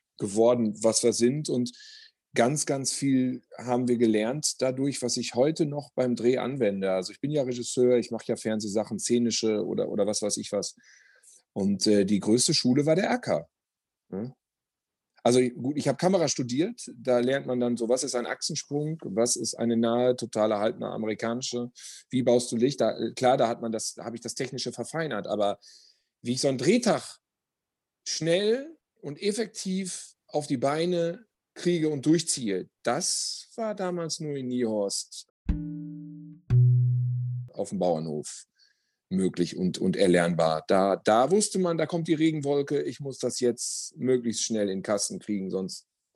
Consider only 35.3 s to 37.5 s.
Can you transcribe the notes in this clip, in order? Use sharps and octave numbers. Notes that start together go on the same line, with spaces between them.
E3 D4
B2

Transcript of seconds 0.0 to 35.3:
geworden, was wir sind. Und ganz, ganz viel haben wir gelernt dadurch, was ich heute noch beim Dreh anwende. Also ich bin ja Regisseur, ich mache ja Fernsehsachen, szenische oder, oder was weiß ich was. Und äh, die größte Schule war der Acker. Ja? Also gut, ich habe Kamera studiert, da lernt man dann so, was ist ein Achsensprung, was ist eine nahe, totale, halbnahe amerikanische, wie baust du Licht? Da, äh, klar, da hat man das, da habe ich das Technische verfeinert, aber wie ich so einen Drehtag schnell und effektiv auf die Beine kriege und durchziehe, das war damals nur in Niehorst